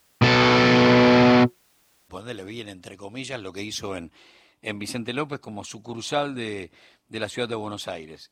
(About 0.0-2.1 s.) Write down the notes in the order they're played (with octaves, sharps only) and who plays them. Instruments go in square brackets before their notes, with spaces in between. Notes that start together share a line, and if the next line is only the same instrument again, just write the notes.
[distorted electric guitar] B2 A4